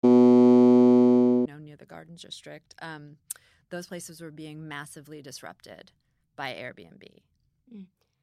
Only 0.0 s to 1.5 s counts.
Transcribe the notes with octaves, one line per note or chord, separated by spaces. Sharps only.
B2